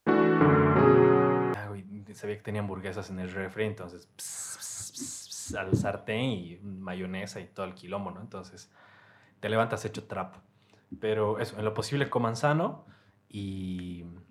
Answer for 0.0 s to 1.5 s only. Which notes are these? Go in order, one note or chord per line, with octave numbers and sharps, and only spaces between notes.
E3 A3 D4 F#4
F#2 D3 A3 D4
B2 F#3 C#4 G#4